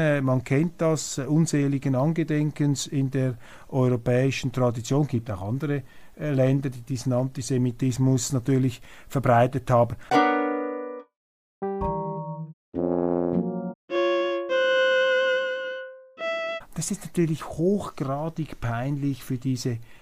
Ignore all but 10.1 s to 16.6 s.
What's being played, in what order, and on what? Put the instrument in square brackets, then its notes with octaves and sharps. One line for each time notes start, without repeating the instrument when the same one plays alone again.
[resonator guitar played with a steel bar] B3 D4 A#4 B4 C#5 F#5
[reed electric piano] G3 G4
[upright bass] D#3 E3 [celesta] D5 A#5 C#6
[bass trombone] F2 [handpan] C#4
[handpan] F3 F#3 A#3
[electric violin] F4 C#5
C5 F#6
E5